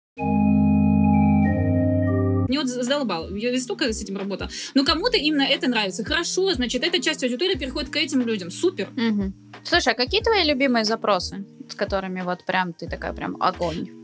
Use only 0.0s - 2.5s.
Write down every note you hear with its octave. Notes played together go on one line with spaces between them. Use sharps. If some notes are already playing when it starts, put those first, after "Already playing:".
F2 D#3 G#3 C4 G#5
G5
G2 F3 C4 D#5
G4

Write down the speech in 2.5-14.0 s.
Мне вот задолбал. Я столько с этим работала. Но кому-то именно это нравится. Хорошо, значит, эта часть аудитории переходит к этим людям. Супер. Угу. Слушай, а какие твои любимые запросы, с которыми вот прям ты такая прям огонь?